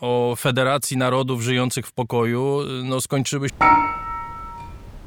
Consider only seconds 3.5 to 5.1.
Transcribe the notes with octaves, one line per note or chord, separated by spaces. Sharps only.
A#5 E6 C#7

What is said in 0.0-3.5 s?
o Federacji Narodów Żyjących w Pokoju y, no, skończyły